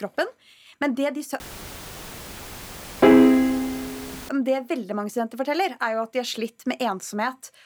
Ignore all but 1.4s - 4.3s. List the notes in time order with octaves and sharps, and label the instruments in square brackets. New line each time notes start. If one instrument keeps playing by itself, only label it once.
[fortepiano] C4 E4 G#4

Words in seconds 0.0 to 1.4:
kroppen. Men det, de,